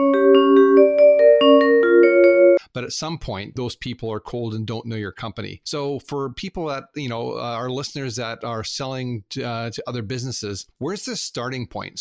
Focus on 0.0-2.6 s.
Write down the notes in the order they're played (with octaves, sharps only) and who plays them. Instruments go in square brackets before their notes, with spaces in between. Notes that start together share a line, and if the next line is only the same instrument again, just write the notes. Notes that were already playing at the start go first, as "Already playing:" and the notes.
Already playing: [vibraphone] C#4 C#5
G4
C#4
G4
D5
D5
A#4
C#4
A#4
F4
C#5
C#5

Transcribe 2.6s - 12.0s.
But at some point, those people are cold and don't know your company. So for people that you know, uh, our listeners that are selling to, uh, to other businesses, where's the starting point?